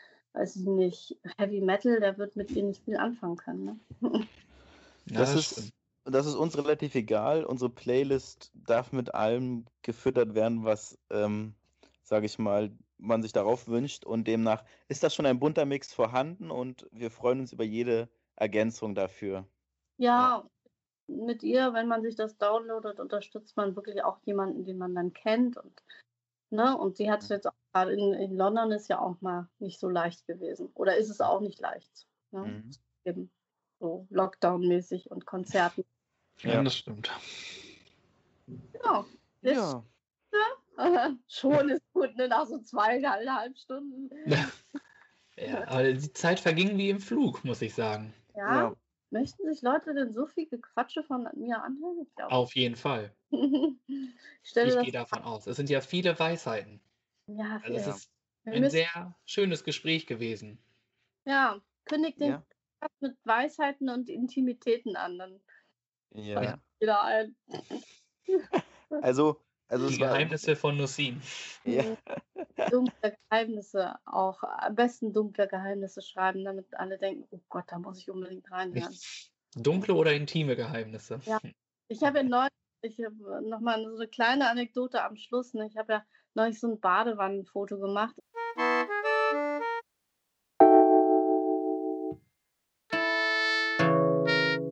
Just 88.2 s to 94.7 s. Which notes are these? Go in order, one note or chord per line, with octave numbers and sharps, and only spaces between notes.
A#4
B3 E4 A5 C6 C#6
G#4
A4 D5 E6
D4
A#4
D#4 F#4 A4 E5 G5
E4 A4
C#3 E3
A#4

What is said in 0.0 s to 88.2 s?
weiß ich nicht, Heavy Metal, der wird mit ihr nicht viel anfangen können. Ne? Ja, das, das, ist, das ist uns relativ egal. Unsere Playlist darf mit allem gefüttert werden, was, ähm, sage ich mal, man sich darauf wünscht. Und demnach ist das schon ein bunter Mix vorhanden und wir freuen uns über jede Ergänzung dafür. Ja, mit ihr, wenn man sich das downloadet, unterstützt man wirklich auch jemanden, den man dann kennt. Und, ne? und sie hat es jetzt auch gerade in, in London ist ja auch mal nicht so leicht gewesen. Oder ist es auch nicht leicht. Ne? Mhm. Eben so Lockdown-mäßig und Konzerten. Ja, das stimmt. Ja. ja. Ne? Schon ist gut, ne? nach so zweieinhalb Stunden. ja, aber die Zeit verging wie im Flug, muss ich sagen. Ja. ja. Möchten sich Leute denn so viel Gequatsche von mir anhören? Auf jeden Fall. ich, ich gehe davon aus. Es sind ja viele Weisheiten. Ja, also es ist ein sehr schönes Gespräch gewesen. Ja, kündigt den ja. mit Weisheiten und Intimitäten an. Dann ja. wieder ein. also, also die Geheimnisse von Nussin. Ja. Dunkle Geheimnisse auch. Am besten dunkle Geheimnisse schreiben, damit alle denken, oh Gott, da muss ich unbedingt reinhören. Dunkle oder intime Geheimnisse? Ja. Ich habe ja neulich, ich habe nochmal so eine kleine Anekdote am Schluss. Ne? Ich habe ja neulich so ein Badewannenfoto gemacht.